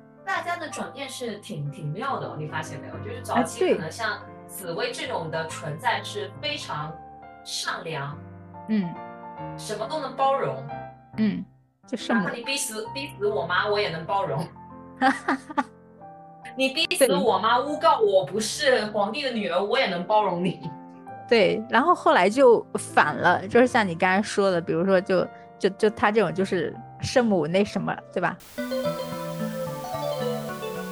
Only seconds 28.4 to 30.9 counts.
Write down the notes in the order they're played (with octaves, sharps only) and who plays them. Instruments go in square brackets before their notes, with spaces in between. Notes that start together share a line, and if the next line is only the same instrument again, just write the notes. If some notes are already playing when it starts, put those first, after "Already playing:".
[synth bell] B3 D5
C5
E3 D5
C5
E3
A3
D3
F#5
D3 E5
D5
C5
A3 B4
F#3
A4
F#3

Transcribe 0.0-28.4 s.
大家的转变是挺挺妙的，你发现没有？就是早期可能像紫薇这种的存在是非常善良，嗯，什么都能包容，嗯，就哪怕你逼死逼死我妈，我也能包容。哈哈哈！你逼死我吗？诬告我不是皇帝的女儿，我也能包容你。对，然后后来就反了，就是像你刚才说的，比如说，就就就他这种就是圣母那什么，对吧？